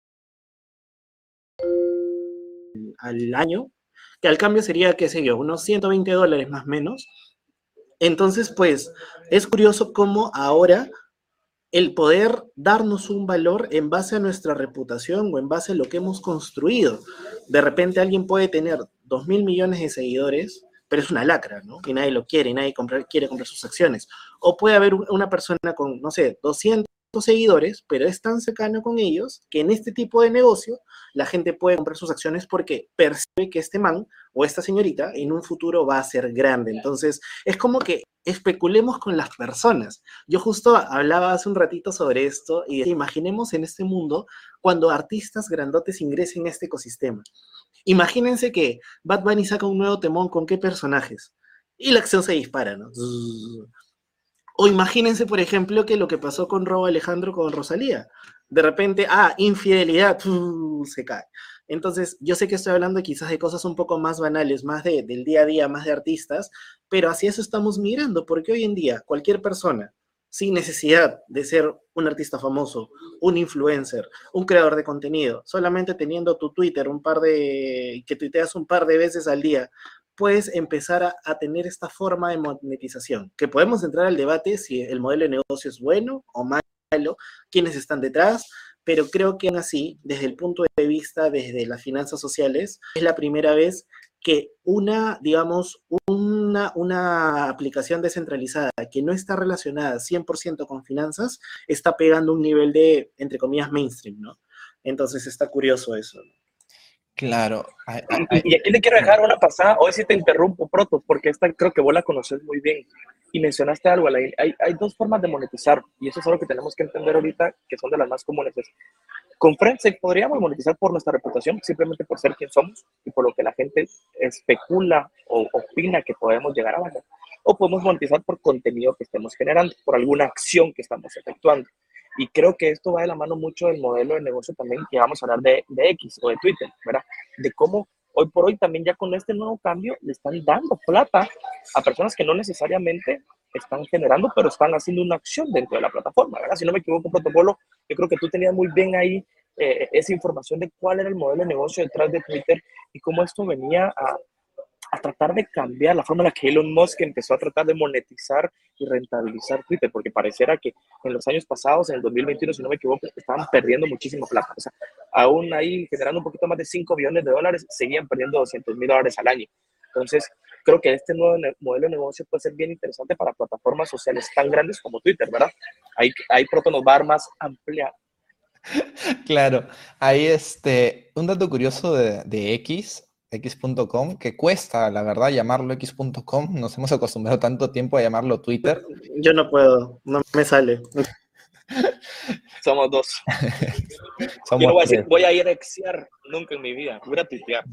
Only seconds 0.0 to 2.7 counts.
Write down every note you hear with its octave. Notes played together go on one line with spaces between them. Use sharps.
F4 C5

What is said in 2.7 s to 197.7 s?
al año, que al cambio sería, qué sé yo, unos 120 dólares más o menos. Entonces, pues, es curioso cómo ahora el poder darnos un valor en base a nuestra reputación o en base a lo que hemos construido. De repente alguien puede tener 2 mil millones de seguidores, pero es una lacra, ¿no? Y nadie lo quiere, y nadie quiere comprar sus acciones. O puede haber una persona con, no sé, 200 seguidores, pero es tan cercano con ellos que en este tipo de negocio la gente puede comprar sus acciones porque percibe que este man o esta señorita en un futuro va a ser grande. Entonces, es como que especulemos con las personas. Yo justo hablaba hace un ratito sobre esto y imaginemos en este mundo cuando artistas grandotes ingresen a este ecosistema. Imagínense que Bad Bunny saca un nuevo temón con qué personajes y la acción se dispara, ¿no? O imagínense, por ejemplo, que lo que pasó con Robo Alejandro con Rosalía. De repente, ah, infidelidad, se cae. Entonces, yo sé que estoy hablando quizás de cosas un poco más banales, más de, del día a día, más de artistas, pero hacia eso estamos mirando, porque hoy en día cualquier persona, sin necesidad de ser un artista famoso, un influencer, un creador de contenido, solamente teniendo tu Twitter un par de, que tuiteas un par de veces al día, puedes empezar a, tener esta forma de monetización, que podemos entrar al debate si el modelo de negocio es bueno o malo, quiénes están detrás, pero creo que aún así, desde el punto de vista, desde las finanzas sociales, es la primera vez que una, digamos, una, una aplicación descentralizada que no está relacionada 100% con finanzas, está pegando un nivel de, entre comillas, mainstream, ¿no? Entonces está curioso eso, ¿no? Claro. Y aquí le quiero dejar una pasada, hoy sí te interrumpo, Proto, porque esta creo que vos la conoces muy bien. Y mencionaste algo, hay, hay dos formas de monetizar, y eso es algo que tenemos que entender ahorita, que son de las más comunes. Con Friendster podríamos monetizar por nuestra reputación, simplemente por ser quien somos y por lo que la gente especula o opina que podemos llegar a valer. O podemos monetizar por contenido que estemos generando, por alguna acción que estamos efectuando. Y creo que esto va de la mano mucho del modelo de negocio también que vamos a hablar de, de X o de Twitter, ¿verdad? De cómo hoy por hoy también ya con este nuevo cambio le están dando plata a personas que no necesariamente están generando, pero están haciendo una acción dentro de la plataforma, ¿verdad? Si no me equivoco, protocolo, yo creo que tú tenías muy bien ahí eh, esa información de cuál era el modelo de negocio detrás de Twitter y cómo esto venía a, a tratar de cambiar la forma en la que Elon Musk empezó a tratar de monetizar y rentabilizar Twitter, porque pareciera que en los años pasados, en el 2021, si no me equivoco, estaban perdiendo muchísimo plata. O sea, aún ahí generando un poquito más de 5 billones de dólares, seguían perdiendo 200 mil dólares al año. Entonces, creo que este nuevo modelo de negocio puede ser bien interesante para plataformas sociales tan grandes como Twitter, ¿verdad? Ahí, ahí pronto nos va a dar más amplia. Claro, ahí este, un dato curioso de, de X x.com, que cuesta, la verdad, llamarlo x.com. Nos hemos acostumbrado tanto tiempo a llamarlo Twitter. Yo no puedo, no me sale. Somos dos. Somos voy, a decir, voy, a ir a exiar nunca en mi vida. Voy a tuitear.